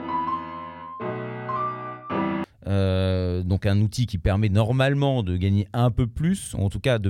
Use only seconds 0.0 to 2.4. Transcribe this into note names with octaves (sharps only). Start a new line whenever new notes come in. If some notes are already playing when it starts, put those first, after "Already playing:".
Already playing: F2 E3 B3
B5
C6
B1 B2 A3
C6
D6
G1 F2 E3 G3 B3